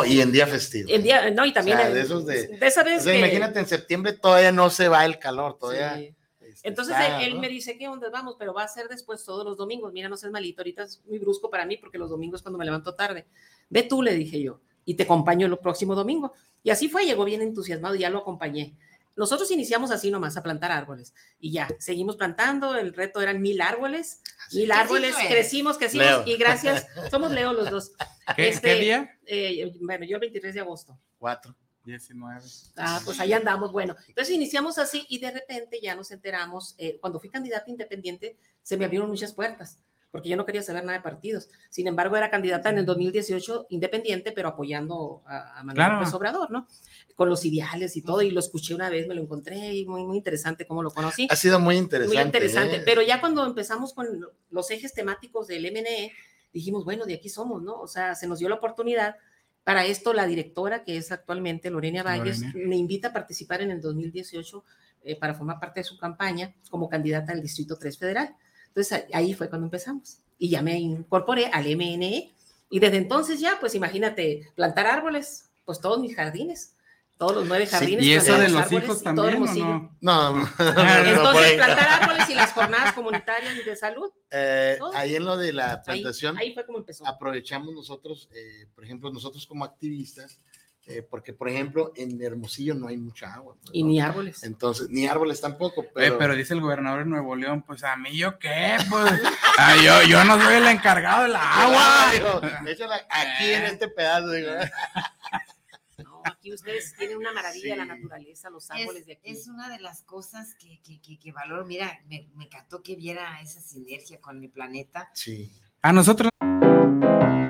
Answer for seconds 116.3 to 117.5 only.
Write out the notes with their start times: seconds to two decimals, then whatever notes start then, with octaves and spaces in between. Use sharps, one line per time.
116.41 F#2
116.62 C#3 E3 G3 B3
116.82 C#3
117.02 E3 G#3 C4
117.21 C2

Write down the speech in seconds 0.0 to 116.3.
y en día festivo. En día, no, y también. de esos de. de esa vez. Imagínate, en septiembre todavía no se va el calor, todavía. Este, Entonces él, me dice, ¿qué onda vamos? Pero va a ser después todos los domingos. Mira, no seas malito, ahorita es muy brusco para mí porque los domingos cuando me levanto tarde. Ve tú, le dije yo, y te acompaño el próximo domingo. Y así fue, llegó bien entusiasmado y ya lo acompañé. Nosotros iniciamos así nomás a plantar árboles y ya, seguimos plantando, el reto eran mil árboles, mil árboles, crecimos, crecimos y gracias, somos Leo los dos. ¿Qué, este, día? Eh, bueno, yo el 23 de agosto. Cuatro. 19. Ah, pues ahí andamos. Bueno, entonces iniciamos así y de repente ya nos enteramos, eh, cuando fui candidata independiente, se me abrieron muchas puertas porque yo no quería saber nada de partidos. Sin embargo, era candidata en el 2018 independiente, pero apoyando a, Manuel López Obrador, ¿no? Con los ideales y todo, y lo escuché una vez, me lo encontré y muy, muy interesante cómo lo conocí. Ha sido muy interesante. Muy interesante, ¿eh? pero ya cuando empezamos con los ejes temáticos del MNE, dijimos, bueno, de aquí somos, ¿no? O sea, se nos dio la oportunidad. Para esto, la directora, que es actualmente Lorena Valles, me invita a participar en el 2018 eh, para formar parte de su campaña como candidata al Distrito 3 Federal. Entonces ahí fue cuando empezamos. Y ya me incorporé al MNE y desde entonces ya, pues imagínate, plantar árboles, pues todos mis jardines, todos los nueve jardines. ¿Y eso de los hijos también o no? No, Entonces, plantar árboles y las jornadas comunitarias y de salud. Eh, ahí en lo de la plantación, ahí, fue como empezó. Aprovechamos nosotros, eh, por ejemplo, nosotros como activistas, eh, porque, por ejemplo, en Hermosillo no hay mucha agua. y ni árboles. Entonces, ni árboles tampoco. Pero... pero dice el gobernador de Nuevo León, pues a mí yo qué, pues ah, yo, yo no soy el encargado del agua. aquí en este pedazo. Digo. Aquí ustedes tienen una maravilla la naturaleza, los árboles de aquí. Es una de las cosas que, que, que, que valoro. Mira, me, me encantó que viera esa sinergia con el planeta. Sí. A nosotros